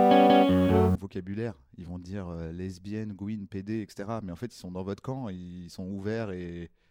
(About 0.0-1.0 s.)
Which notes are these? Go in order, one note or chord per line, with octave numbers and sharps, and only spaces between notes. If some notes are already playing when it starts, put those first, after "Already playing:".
Already playing: G3 B3
C#4
C#4
F#2
F#2 F#3 A3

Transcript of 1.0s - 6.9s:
vocabulaire. Ils vont dire lesbienne, gouine, PD, etc. Mais en fait, ils sont dans votre camp, ils sont ouverts et,